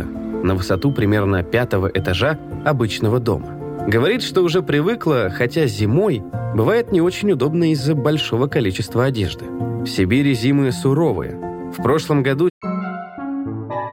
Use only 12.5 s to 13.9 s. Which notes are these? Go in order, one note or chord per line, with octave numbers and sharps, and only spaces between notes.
F#3 G#3 C6 E6 C#7
F5 F#5
C#4
A2
B2 D5 G#5 A5 B5 A#6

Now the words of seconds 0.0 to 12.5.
на высоту примерно пятого этажа обычного дома. Говорит, что уже привыкла, хотя зимой бывает не очень удобно из-за большого количества одежды. В Сибири зимы суровые. В прошлом году